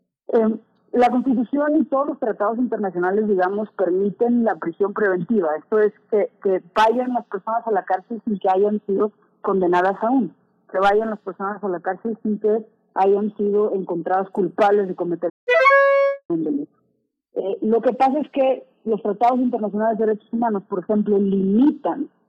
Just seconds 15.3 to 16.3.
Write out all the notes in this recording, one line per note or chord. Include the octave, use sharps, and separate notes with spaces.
B4
E5
C5
C#6
C#5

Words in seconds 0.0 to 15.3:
Eh, la Constitución y todos los tratados internacionales, digamos, permiten la prisión preventiva. Esto es que, que vayan las personas a la cárcel sin que hayan sido condenadas aún, que vayan las personas a la cárcel sin que hayan sido encontradas culpables de cometer